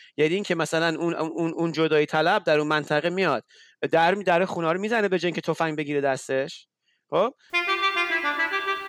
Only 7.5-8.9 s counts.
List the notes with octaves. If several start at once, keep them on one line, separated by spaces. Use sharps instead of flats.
F4
G4
G4
F4
E4
D4
E4
G4
G4